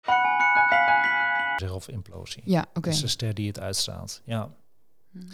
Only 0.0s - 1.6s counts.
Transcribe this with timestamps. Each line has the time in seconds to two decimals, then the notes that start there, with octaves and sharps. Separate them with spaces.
0.08 F#5 B5 F#6 C#7
0.25 G#5
0.40 B5 F#6 C#7
0.55 G#5 F#6
0.72 F5 B6 F#7
0.88 G#5 F#6
1.04 B6 F#7
1.20 F#6
1.35 B6 F#7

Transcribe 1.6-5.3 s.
zeggen, of implosie. ja, oké. Het is de ster die het uitstraalt. Ja. Hmm.